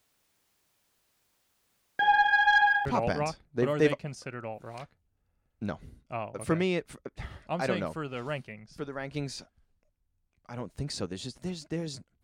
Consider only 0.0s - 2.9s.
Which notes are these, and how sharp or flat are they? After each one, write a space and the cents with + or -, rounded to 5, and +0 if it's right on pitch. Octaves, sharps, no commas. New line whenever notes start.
G#5 -20